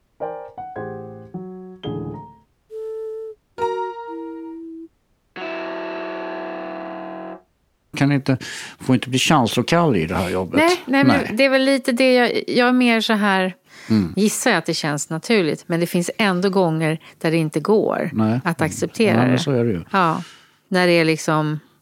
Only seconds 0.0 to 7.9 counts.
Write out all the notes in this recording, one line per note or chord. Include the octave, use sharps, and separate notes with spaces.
A#4 C5 D5 G5 G#5
F#5
A1 G4 G#4 C5 F#5 G#6
F#3
D1 C#2 D3 E3 G#4 G7
A#5
A4
F#4 A#4 A#5
E4
F#3 E4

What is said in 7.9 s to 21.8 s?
kan inte, får inte bli känslokall i det här jobbet. Nej, nej, men det är väl lite det jag, jag är mer så här, Mm. gissar jag att det känns naturligt, men det finns ändå gånger där det inte går Nej. att acceptera Ja, men det. så är det ju. Ja, när det är liksom